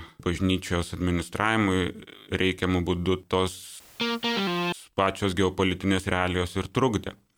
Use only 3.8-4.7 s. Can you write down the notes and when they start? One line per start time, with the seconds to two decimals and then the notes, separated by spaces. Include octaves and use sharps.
4.01 A#3
4.24 A#3
4.36 G3
4.47 F3